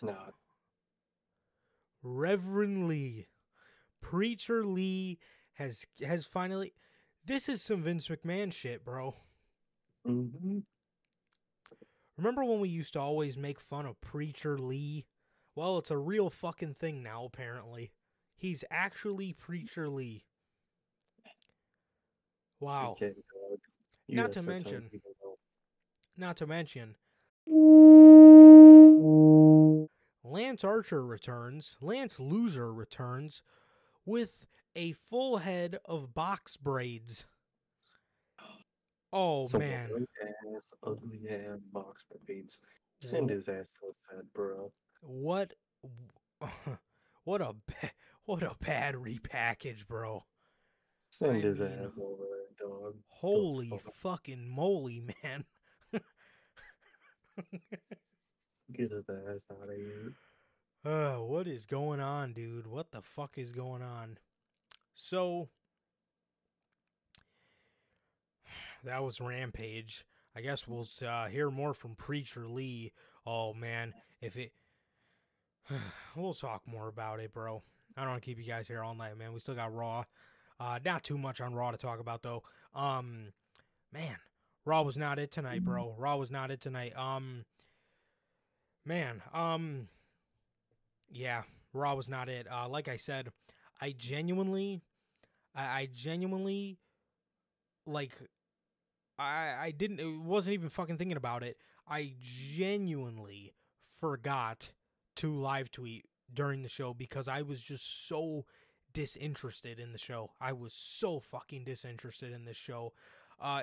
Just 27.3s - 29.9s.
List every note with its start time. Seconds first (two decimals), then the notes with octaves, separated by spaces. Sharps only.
27.50 D#4
29.00 D#3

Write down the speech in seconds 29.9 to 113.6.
Lance Archer returns, Lance Loser returns with a full head of box braids. Oh Some man, ass, ugly ass box braids. Send his ass to the Fed, bro. what what a what a bad repackage, bro. Send I his mean, ass over there, dog. Holy fuck. fucking moly, man. Get his ass out of here. Uh, what is going on, dude? What the fuck is going on? So that was Rampage. I guess we'll uh, hear more from Preacher Lee. Oh man, if it, we'll talk more about it, bro. I don't want to keep you guys here all night, man. We still got Raw. Uh, not too much on Raw to talk about though. Um, man, Raw was not it tonight, bro. Raw was not it tonight. Um, man, um, yeah, Raw was not it. Uh, like I said, I genuinely, I, I genuinely, like, I I didn't. It wasn't even fucking thinking about it. I genuinely forgot to live tweet during the show because I was just so disinterested in the show. I was so fucking disinterested in this show. Uh,